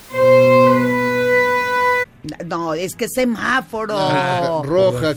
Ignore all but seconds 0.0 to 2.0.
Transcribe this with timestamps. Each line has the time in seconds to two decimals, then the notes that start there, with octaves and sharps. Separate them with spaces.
0.13 B2 C5
0.77 B4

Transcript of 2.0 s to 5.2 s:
No, es que semáforo. Ah, roja